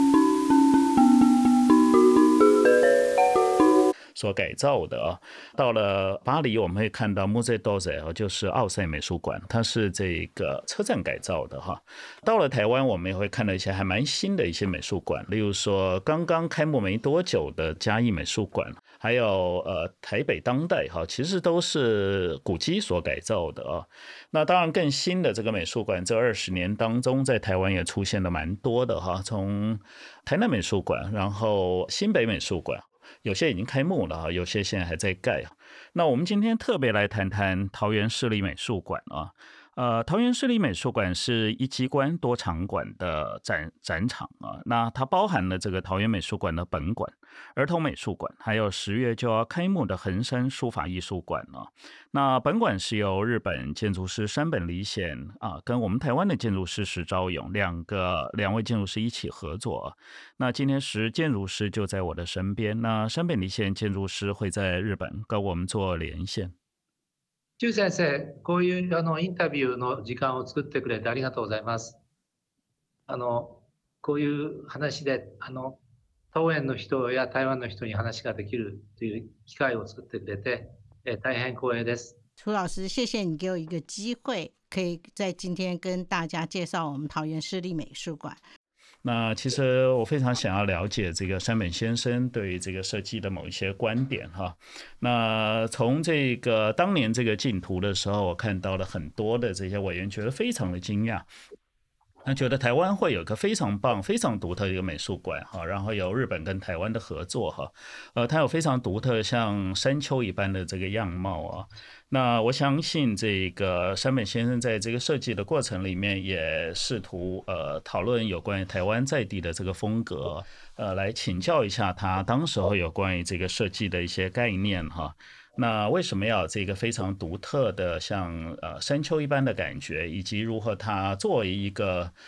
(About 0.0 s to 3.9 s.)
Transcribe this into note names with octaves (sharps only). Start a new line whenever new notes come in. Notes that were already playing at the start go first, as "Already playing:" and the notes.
Already playing: C#4
D#4
C#4
C#4
B3
B3
B3
D#4
F#4
D#4
G#4
B4
C#5
F#5
F#4
D#4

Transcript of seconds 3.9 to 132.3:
所改造的啊。到了巴黎，我们会看到 Musée d'Orsay，就是奥赛美术馆，它是这个车站改造的哈。到了台湾，我们也会看到一些还蛮新的一些美术馆，例如说刚刚开幕没多久的嘉义美术馆，还有呃台北当代哈，其实都是古迹所改造的啊。那当然更新的这个美术馆，这二十年当中，在台湾也出现了蛮多的。哈，从台南美术馆，然后新北美术馆，有些已经开幕了哈，有些现在还在盖。那我们今天特别来谈谈桃园市立美术馆啊。呃，桃园市立美术馆是一机关多场馆的展展场啊。那它包含了这个桃园美术馆的本馆、儿童美术馆，还有十月就要开幕的横山书法艺术馆啊。那本馆是由日本建筑师山本理显啊，跟我们台湾的建筑师石昭勇两个两位建筑师一起合作。那今天石建筑师就在我的身边，那山本理显建筑师会在日本跟我们做连线。邱先生，こういうあのインタビューの时间を作ってくれてありがとうございます。あの、こういう话で、あの、桃园の人や台湾の人に话ができるという机会を作ってくれて、え大変光栄です。楚老师，谢谢你给我一个机会，可以在今天跟大家介绍我们桃园市立美术馆。那其实我非常想要了解这个山本先生对于这个设计的某一些观点哈。那从这个当年这个竞图的时候，我看到了很多的这些委员觉得非常的惊讶。他觉得台湾会有个非常棒、非常独特的一个美术馆哈，然后有日本跟台湾的合作哈，呃，它有非常独特像山丘一般的这个样貌啊。那我相信这个山本先生在这个设计的过程里面也试图呃讨论有关于台湾在地的这个风格，呃，来请教一下他当时候有关于这个设计的一些概念哈。那为什么要这个非常独特的像呃山丘一般的感觉，以及如何他作为一个